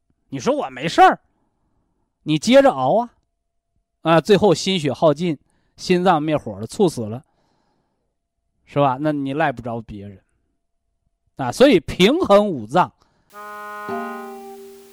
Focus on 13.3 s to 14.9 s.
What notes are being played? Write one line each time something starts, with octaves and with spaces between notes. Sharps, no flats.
G#3
A#3 G4 F5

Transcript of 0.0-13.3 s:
你说我没事儿，你接着熬啊，啊，最后心血耗尽，心脏灭火了，猝死了，是吧？那你赖不着别人。啊，所以平衡五脏。